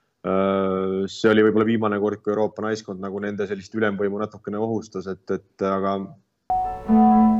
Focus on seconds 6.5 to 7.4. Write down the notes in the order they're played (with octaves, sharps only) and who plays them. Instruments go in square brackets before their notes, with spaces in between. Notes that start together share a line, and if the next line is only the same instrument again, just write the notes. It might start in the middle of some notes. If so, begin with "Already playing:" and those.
Already playing: [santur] F#3 B3
A4
[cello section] A3 [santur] B3
[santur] E4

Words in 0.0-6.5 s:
see oli võib-olla viimane kord, kui Euroopa naiskond nagu nende sellist ülemvõimu natukene ohustas, et, et aga,